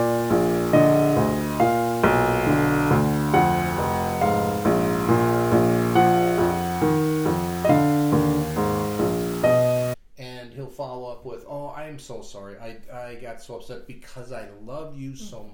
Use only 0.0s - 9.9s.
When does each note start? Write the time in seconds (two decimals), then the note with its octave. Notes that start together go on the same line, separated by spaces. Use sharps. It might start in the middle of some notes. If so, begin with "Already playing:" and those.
Already playing: A#2 D5
0.30 A#1
0.73 D3 D#5
1.16 D2
1.60 A#2 F5
2.04 B1
2.47 D3
2.91 D2
3.34 F2 F#5
3.78 F1
4.21 G#2 F5
4.65 A#1
5.08 A#2
5.52 A#1
5.95 F3 F#5
6.38 F2
6.82 D#3
7.26 F2
7.65 D#5
7.69 D3 F5
8.12 D#2
8.56 G#2
8.99 A#1
9.43 B2 D#5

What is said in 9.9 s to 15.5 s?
and he'll follow up with, "Oh, I'm so sorry. I I got so upset because I love you so mm-hmm.